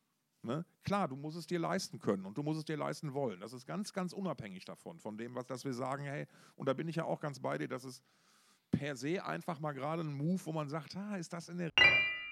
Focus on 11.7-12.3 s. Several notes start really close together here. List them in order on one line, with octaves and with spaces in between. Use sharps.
F7 B6 D7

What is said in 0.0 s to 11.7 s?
Ne? Klar, du musst es dir leisten können und du musst es dir leisten wollen. Das ist ganz, ganz unabhängig davon, von dem, was dass wir sagen, hey, und da bin ich ja auch ganz bei dir, dass es per se einfach mal gerade ein Move, wo man sagt, ah, ist das in der,